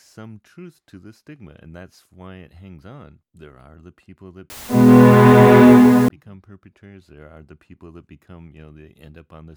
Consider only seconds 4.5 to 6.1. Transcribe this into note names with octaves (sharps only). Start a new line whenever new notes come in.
B2 G#3 B3